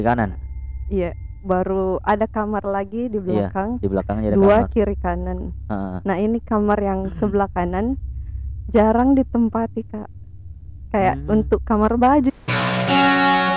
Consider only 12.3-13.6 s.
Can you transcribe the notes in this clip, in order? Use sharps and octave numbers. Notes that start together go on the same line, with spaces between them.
B1
F#3 C#4